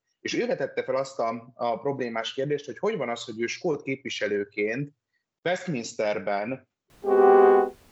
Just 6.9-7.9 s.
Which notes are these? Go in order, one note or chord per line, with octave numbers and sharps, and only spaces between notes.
G#3 B3 C4 F#4 G4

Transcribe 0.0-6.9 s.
És ő vetette fel azt a, a problémás kérdést, hogy hogy van az, hogy ő skót képviselőként Westminsterben